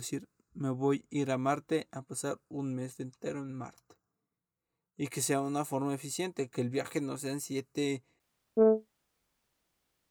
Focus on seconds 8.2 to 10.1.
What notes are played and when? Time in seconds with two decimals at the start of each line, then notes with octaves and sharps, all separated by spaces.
8.57 A3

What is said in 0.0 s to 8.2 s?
decir, me voy a ir a Marte a pasar un mes entero en Marte y que sea una forma eficiente, que el viaje no sean siete,